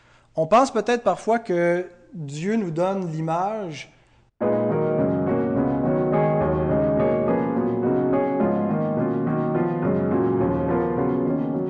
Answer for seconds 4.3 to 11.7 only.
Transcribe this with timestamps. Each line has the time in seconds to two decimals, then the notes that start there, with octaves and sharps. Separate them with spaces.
4.41 A#2 G#3 D#4 G#4 B4
4.69 D#3 F#3 A#3 D#4 A#4
4.98 F#2 C#3 G#3
5.26 B2 A#3 C#4 F#4 C#5
5.55 C#2 C#3 G#3 B3
5.83 D#3 F#3 B3 F#4 C#5
6.12 D#3 G#3 D#4 G#4 C#5
6.40 D#2 D#3 F#3
6.69 C#3 G#3 D#4
6.97 B2 A#3 D#4 G#4 C#5
7.26 F3 A#3 C#4 G#4 B4
7.55 A#2 F#3 B3
7.83 C#3 F#3 B3 D#4 F#4
8.11 F#3 C#4 G#4 C#5
8.40 G#2 F3 G#3 B3 F4
8.69 D#3 A#3 D#4
8.97 B2 A#3 C#4 F4
9.26 D#3 F#3 A#3
9.55 F3 B3 F4
9.82 F#2 C#3 G#3
10.11 A#2 F#3 A#3 C#4
10.40 D#2 C#3 F3
10.68 F3 B3 F4 A#4
10.97 C#3 F#3 B3 F4
11.25 D#3 A#3 C#4
11.53 F#3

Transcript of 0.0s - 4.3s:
On pense peut-être parfois que Dieu nous donne l'image